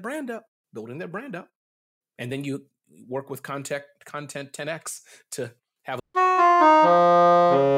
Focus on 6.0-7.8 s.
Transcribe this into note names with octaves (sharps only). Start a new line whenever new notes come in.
F#4
F4
D#4
F3
C#3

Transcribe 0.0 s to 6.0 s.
brand up, building that brand up. And then you work with content, content 10x to have